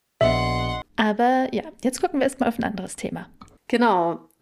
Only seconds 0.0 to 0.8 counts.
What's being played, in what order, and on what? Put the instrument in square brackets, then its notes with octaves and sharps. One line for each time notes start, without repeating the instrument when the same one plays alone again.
[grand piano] A#1 B3 F#7 [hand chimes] D#5 [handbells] E5 [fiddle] F#5 C6